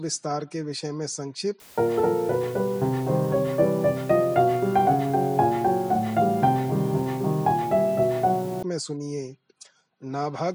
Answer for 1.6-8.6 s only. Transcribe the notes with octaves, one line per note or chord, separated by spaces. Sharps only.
A#2 A#4
A4
F3 A#4
B2 B4
G3 B4
C3
D#3 G3 C5
C3 C#5
E3 G3 D5
C3 D5
F3 D#5
B2 F5
G3
G5
C#3 F#5
F#3 G5
A#2 G#5
F#3 G5
A2 F#5
E3 F5
G3
C3 G5
D#3 G3
C3
D#3 G3
A#2 G#5
G3 E5
B2 E5
F#3 F#5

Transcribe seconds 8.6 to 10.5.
में सुनिए। नाभाग